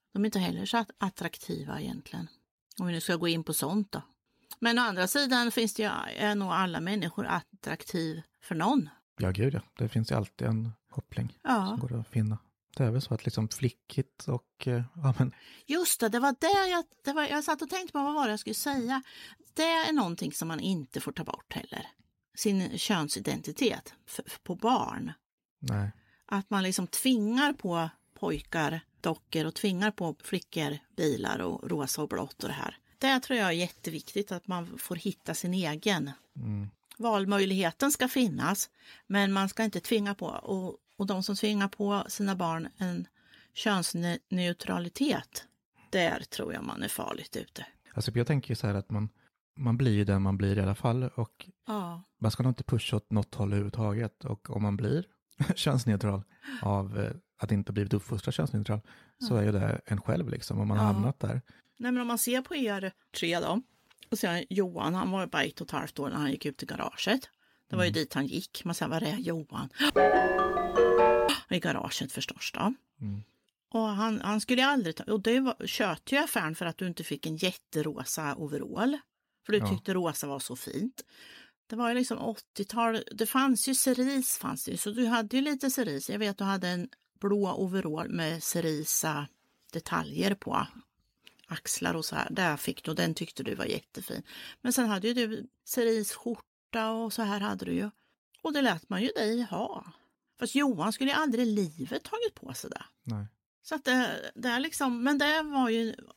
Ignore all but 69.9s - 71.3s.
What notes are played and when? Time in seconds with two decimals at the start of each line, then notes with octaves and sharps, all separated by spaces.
69.96 G#4 C#5 D#5 F#5 G#5
70.13 F4 F#4 D#5 B5
70.38 D6
70.57 F5
70.76 F#4 A#4 D#5 C#6
70.98 D5 A5 B5 E6